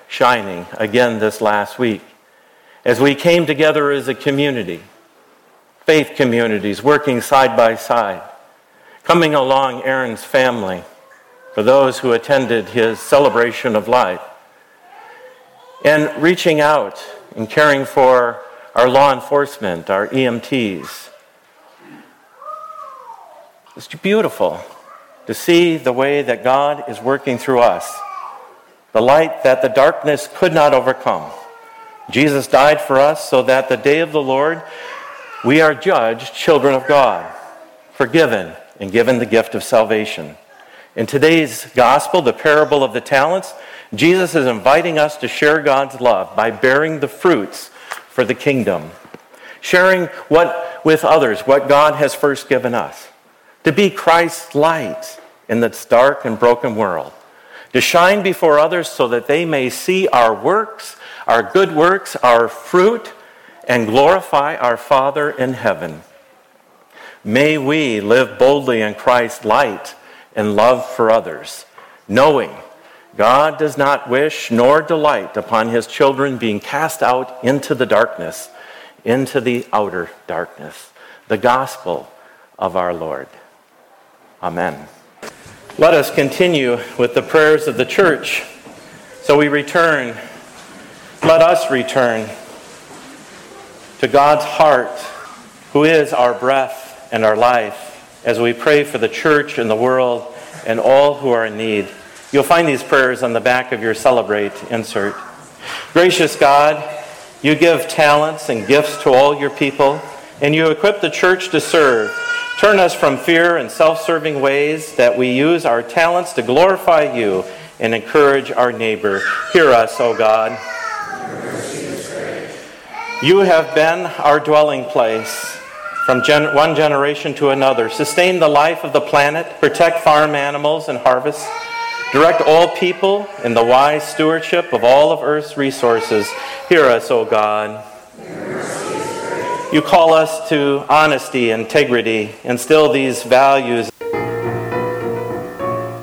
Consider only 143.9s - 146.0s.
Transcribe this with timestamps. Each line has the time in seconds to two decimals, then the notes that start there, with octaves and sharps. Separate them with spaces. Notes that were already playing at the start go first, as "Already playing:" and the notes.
144.01 A#4
144.13 A#1 A#2 F#3 G#4
144.28 A#4
144.42 A#1 A#2 F#3 A#4
144.71 A#1 A#2 F#3 B4
145.01 A#1 A#2 F#3 A#4
145.16 B4
145.30 A#1 A#2 F#3
145.59 A#1 A#2 F#3 C#5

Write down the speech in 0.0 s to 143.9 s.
shining again this last week as we came together as a community, faith communities working side by side, coming along Aaron's family for those who attended his celebration of life, and reaching out and caring for our law enforcement, our EMTs. It's beautiful to see the way that God is working through us, the light that the darkness could not overcome. Jesus died for us so that the day of the Lord we are judged children of God, forgiven and given the gift of salvation. In today's gospel, the parable of the talents, Jesus is inviting us to share God's love by bearing the fruits for the kingdom, sharing what with others what God has first given us, to be Christ's light in this dark and broken world, to shine before others so that they may see our works, our good works, our fruit, and glorify our Father in heaven. May we live boldly in Christ's light and love for others, knowing God does not wish nor delight upon his children being cast out into the darkness, into the outer darkness. The gospel of our Lord. Amen. Let us continue with the prayers of the church. So we return, let us return to God's heart, who is our breath and our life, as we pray for the church and the world and all who are in need. You'll find these prayers on the back of your Celebrate insert. Gracious God, you give talents and gifts to all your people, and you equip the church to serve. Turn us from fear and self serving ways that we use our talents to glorify you and encourage our neighbor. Hear us, O God. You have been our dwelling place from gen- one generation to another. Sustain the life of the planet, protect farm animals and harvests, direct all people in the wise stewardship of all of earth's resources. Hear us, O God. You call us to honesty, integrity, instill these values